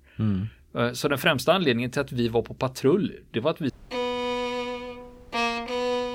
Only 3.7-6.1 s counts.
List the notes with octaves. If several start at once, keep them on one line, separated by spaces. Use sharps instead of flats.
B3
A#3
B3